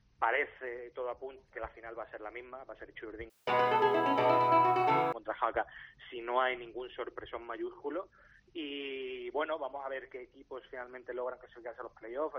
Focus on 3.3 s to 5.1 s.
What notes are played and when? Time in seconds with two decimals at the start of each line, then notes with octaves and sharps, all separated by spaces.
3.47 B2 G#3 B3 B4
3.59 B4
3.71 A4
3.82 G#4
3.94 E4
4.06 C#4
4.17 B2 G#3 B3 D4
4.29 E4
4.41 E4
4.52 E4
4.65 F#4
4.76 F#4
4.87 C#3 E3 B3 A4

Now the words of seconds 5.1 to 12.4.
contra Jaca, si no hay ningún sorpresón mayúsculo. Y bueno, vamos a ver qué equipos finalmente logran clasificarse a los playoffs.